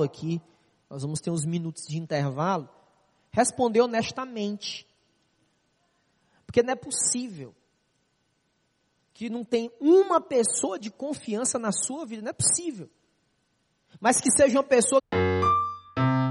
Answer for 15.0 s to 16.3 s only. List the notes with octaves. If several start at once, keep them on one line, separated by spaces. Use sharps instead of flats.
F#2
D6
C3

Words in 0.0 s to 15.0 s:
aqui. Nós vamos ter uns minutos de intervalo. Responder honestamente. Porque não é possível que não tem uma pessoa de confiança na sua vida, não é possível. Mas que seja uma pessoa